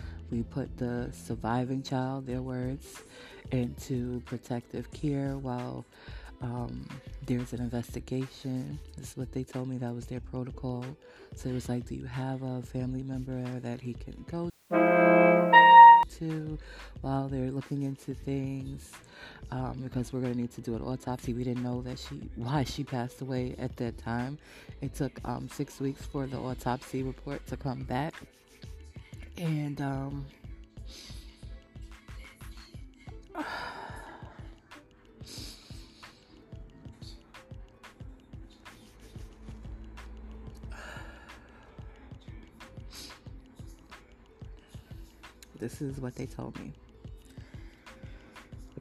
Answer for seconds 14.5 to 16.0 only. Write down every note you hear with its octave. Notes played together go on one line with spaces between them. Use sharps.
F3 G#3 E4 C5
A#5